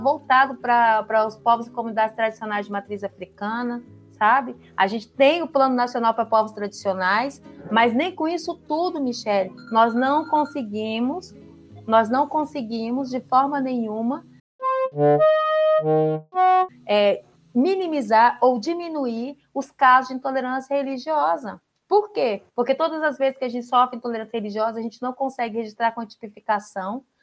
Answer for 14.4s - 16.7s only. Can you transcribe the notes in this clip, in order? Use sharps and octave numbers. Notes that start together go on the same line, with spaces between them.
C5
D3
D#5
D#3
F#4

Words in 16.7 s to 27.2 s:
é, minimizar ou diminuir os casos de intolerância religiosa. Por quê? Porque todas as vezes que a gente sofre intolerância religiosa, a gente não consegue registrar com tipificação.